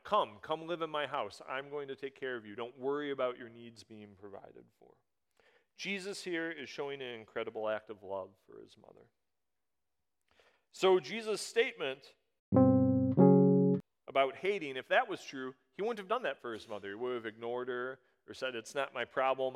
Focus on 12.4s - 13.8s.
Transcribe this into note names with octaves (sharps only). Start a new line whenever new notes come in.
G2 B2 C4
C#3 F#3 C#4 G#4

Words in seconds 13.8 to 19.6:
about hating, if that was true, he wouldn't have done that for his mother. He would have ignored her or said, It's not my problem.